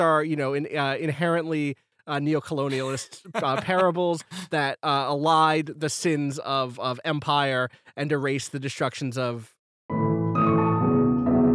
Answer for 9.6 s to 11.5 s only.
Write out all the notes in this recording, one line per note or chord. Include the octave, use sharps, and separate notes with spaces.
A2 E3 B5
A2 E3 D#6
C#6
A5
E2 C#3 F#3
E2 C#3 F#3 E5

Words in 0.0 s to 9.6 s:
are you know in, uh, inherently uh, neo-colonialist uh, parables that uh, allied the sins of of empire and erased the destructions of